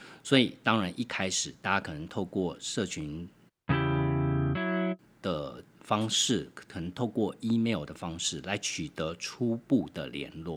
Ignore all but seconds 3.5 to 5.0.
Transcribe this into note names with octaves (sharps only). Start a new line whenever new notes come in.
E2 C#3 G#3 E4 G4
F#3 E4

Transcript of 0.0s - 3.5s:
所以当然一开始，大家可能透过社群